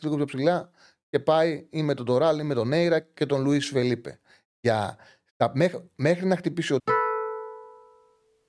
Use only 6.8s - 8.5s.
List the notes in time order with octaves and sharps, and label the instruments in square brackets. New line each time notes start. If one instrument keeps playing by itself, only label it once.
[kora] A4 B4